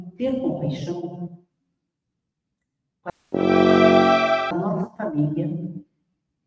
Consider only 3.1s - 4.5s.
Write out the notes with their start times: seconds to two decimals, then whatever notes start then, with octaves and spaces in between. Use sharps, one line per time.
3.33 F#1 E5 G5 D6